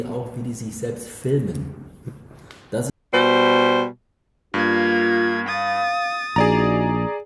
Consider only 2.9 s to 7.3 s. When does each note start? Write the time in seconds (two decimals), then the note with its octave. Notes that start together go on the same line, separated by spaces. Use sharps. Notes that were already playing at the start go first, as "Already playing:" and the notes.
3.13 B2 G3 C5
4.54 G2 A#3 F4 G#6
5.48 F5 D#6 A6
6.36 A#1 D#4 F#4 G#4 D5 A#5